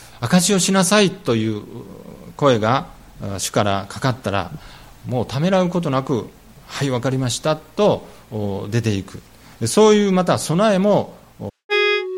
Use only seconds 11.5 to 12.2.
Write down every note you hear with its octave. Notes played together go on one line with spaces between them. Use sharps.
F#4 G#4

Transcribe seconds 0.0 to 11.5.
証しをしなさいという声が主からかかったらもうためらうことなくはい分かりましたと出ていく。そういうまた備えも